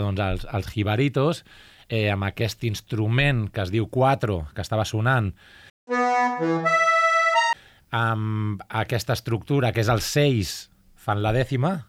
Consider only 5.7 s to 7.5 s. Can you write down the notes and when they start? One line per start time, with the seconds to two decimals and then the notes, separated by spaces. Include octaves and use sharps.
5.90 B3
6.39 E3
6.65 E5
7.35 A#5